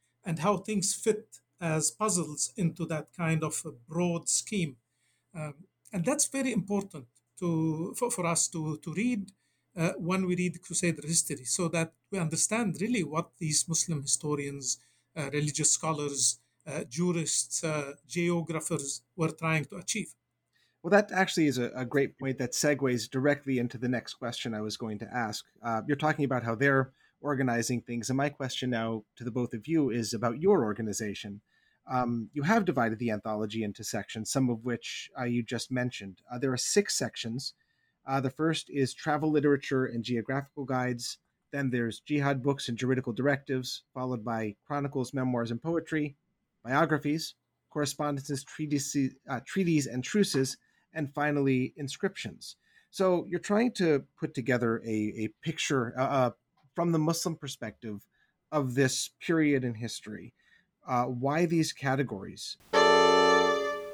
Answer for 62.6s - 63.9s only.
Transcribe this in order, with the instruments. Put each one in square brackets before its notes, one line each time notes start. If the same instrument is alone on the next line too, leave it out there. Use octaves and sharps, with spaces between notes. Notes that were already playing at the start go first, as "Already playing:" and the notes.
[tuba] F#2 [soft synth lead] G#4 [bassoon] A4 [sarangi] D5